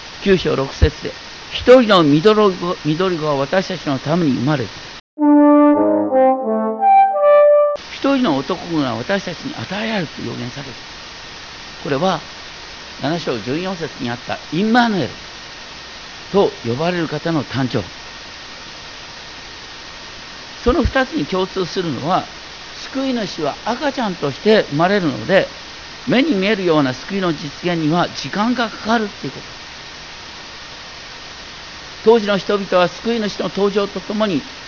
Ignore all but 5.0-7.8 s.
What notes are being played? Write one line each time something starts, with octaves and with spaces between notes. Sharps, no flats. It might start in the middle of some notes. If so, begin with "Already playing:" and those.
D4
G#2
C4
A3
G5
D5